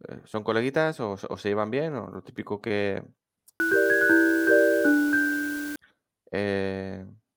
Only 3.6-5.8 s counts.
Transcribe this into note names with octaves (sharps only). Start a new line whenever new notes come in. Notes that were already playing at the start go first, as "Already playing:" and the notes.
Already playing: E4 F#6
G4 A#4 D5 G6
G#6
F#6
E4 G6
G4 A#4 D5 G6
D4 F#6
G6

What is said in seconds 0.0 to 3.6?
¿son coleguitas o, o se llevan bien? O lo típico que